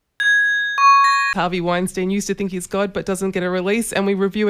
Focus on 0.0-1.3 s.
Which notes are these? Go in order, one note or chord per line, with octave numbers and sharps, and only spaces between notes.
G#6
C#6
A#6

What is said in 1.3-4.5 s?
Harvey Weinstein used to think he's God but doesn't get a release, and we review